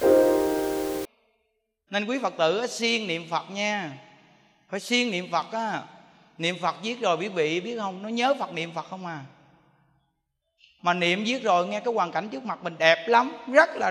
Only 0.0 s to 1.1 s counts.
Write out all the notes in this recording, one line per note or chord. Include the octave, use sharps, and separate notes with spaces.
D#4 F4 G4 A#4 C5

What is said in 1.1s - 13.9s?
Nên quý phật tử siêng niệm phật nha. Phải siêng niệm phật á. Niệm phật viết rồi biết vị biết không? Nó nhớ phật niệm phật không à? Mà niệm viết rồi nghe cái hoàn cảnh trước mặt mình đẹp lắm, rất là